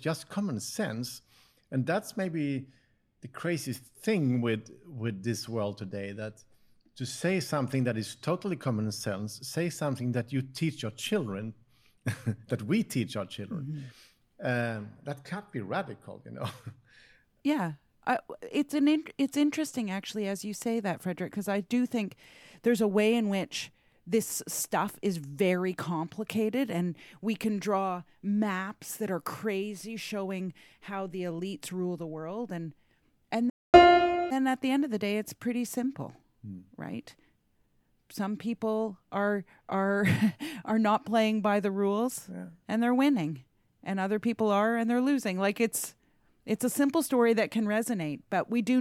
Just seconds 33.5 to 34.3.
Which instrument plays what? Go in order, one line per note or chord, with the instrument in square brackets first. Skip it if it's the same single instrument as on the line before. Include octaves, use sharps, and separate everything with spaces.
[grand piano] F4